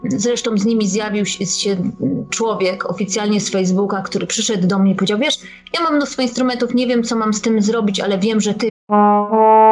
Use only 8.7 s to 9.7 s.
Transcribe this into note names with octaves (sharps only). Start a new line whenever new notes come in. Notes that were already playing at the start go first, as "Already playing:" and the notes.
G#3
A3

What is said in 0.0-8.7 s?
Zresztą z nimi zjawił się człowiek oficjalnie z Facebooka, który przyszedł do mnie i powiedział: Wiesz, ja mam mnóstwo instrumentów, nie wiem, co mam z tym zrobić, ale wiem, że ty